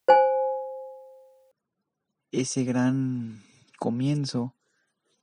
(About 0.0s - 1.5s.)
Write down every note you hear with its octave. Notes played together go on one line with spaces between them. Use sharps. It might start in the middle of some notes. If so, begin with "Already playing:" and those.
C5 G#5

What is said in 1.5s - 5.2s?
ese gran comienzo